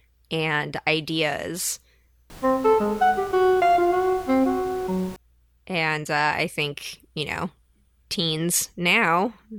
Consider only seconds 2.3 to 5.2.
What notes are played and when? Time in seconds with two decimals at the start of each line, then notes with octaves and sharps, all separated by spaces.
2.43 C4
2.65 A4
2.80 G#3
3.01 F#5
3.17 G4
3.33 F#4
3.62 F5
3.78 F4
3.92 F#4
4.28 C4
4.46 F#4
4.88 F#3